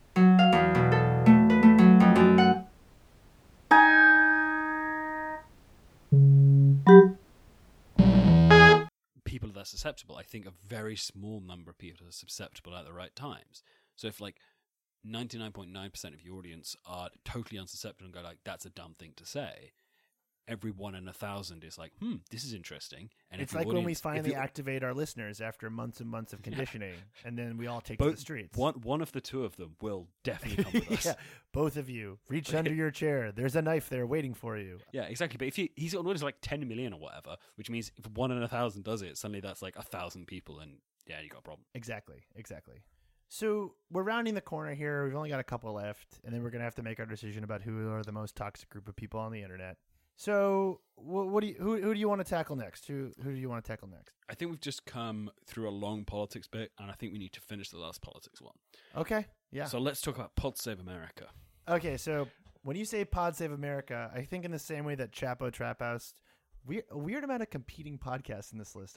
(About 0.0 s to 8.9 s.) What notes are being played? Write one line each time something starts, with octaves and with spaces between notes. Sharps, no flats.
F#3
F5
E2
B2
A4
A3
B4
A3
F#3
F2
F#2
F#5
D#4 G#5
C#3
F#3 G4 B5
A#1 F#3 G3
E2 E3
G#4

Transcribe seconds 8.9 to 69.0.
people that are susceptible. I think a very small number of people are susceptible at the right times. So if like ninety nine point nine percent of your audience are totally unsusceptible and go like, "That's a dumb thing to say," every one in a thousand is like, "Hmm, this is interesting." And it's like when we finally activate our listeners after months and months of conditioning, and then we all take to the both streets. one one of the two of them will definitely come with us. yeah, both of you reach under your chair. There's a knife there waiting for you. Yeah, exactly. But if you, he's audience of like 10 million or whatever, which means if one in a thousand does it, suddenly that's like a thousand people, and yeah, you got a problem. Exactly, exactly. So we're rounding the corner here. We've only got a couple left, and then we're gonna have to make our decision about who are the most toxic group of people on the internet. So, what, what do you who, who do you want to tackle next? Who who do you want to tackle next? I think we've just come through a long politics bit, and I think we need to finish the last politics one. Okay, yeah. So let's talk about Pod Save America. Okay, so when you say Pod Save America, I think in the same way that Chapo Trap House, we a weird amount of competing podcasts in this list.